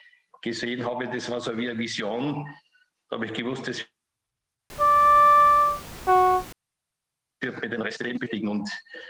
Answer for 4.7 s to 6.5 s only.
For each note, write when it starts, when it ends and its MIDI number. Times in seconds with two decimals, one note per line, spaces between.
4.81 5.77 74
6.07 6.37 66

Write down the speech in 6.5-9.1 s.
wird mir den Rest Leben Und